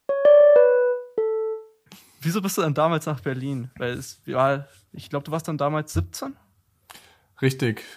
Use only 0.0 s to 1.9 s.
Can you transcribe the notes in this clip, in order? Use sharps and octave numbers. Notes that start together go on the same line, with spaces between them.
C#5
D5
C#5
B4
A4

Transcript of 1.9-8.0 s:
wieso bist du dann damals nach Berlin? Weil es ja, ich glaube, du warst dann damals 17? Richtig.